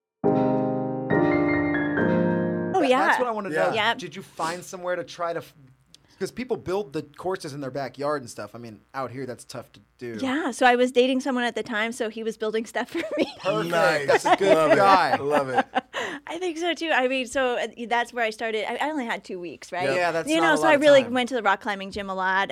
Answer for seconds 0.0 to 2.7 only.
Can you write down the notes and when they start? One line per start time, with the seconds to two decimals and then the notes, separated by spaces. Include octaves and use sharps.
0.23 C3 D#3 G#3 C4 D#4
1.10 G#2 D#3 G#3 D4 F4 A#6
1.31 C7
1.48 C7
1.53 A#6
1.74 G#6
1.97 G#2 F3 A#3 D#4 G6